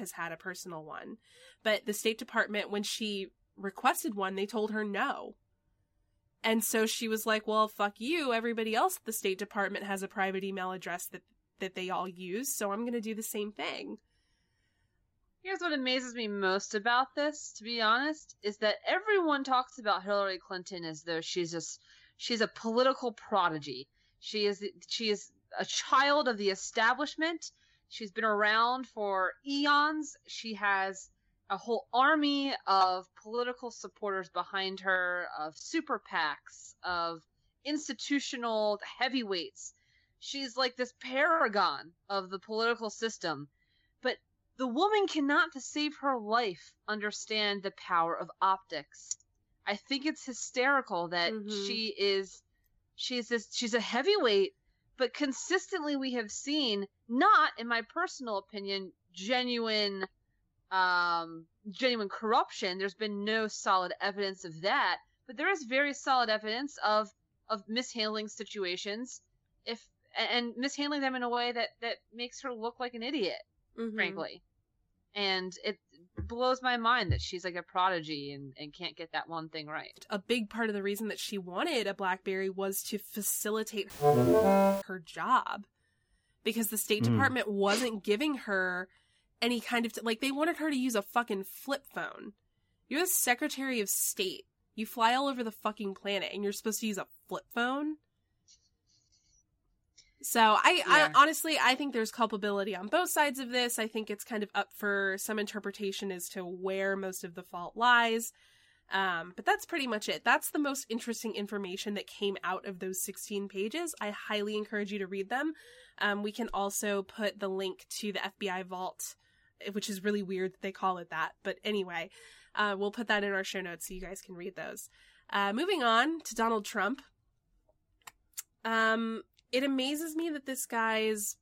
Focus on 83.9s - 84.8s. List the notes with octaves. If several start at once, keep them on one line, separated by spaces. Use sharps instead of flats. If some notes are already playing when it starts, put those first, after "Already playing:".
D3
B2
F2
A3
G3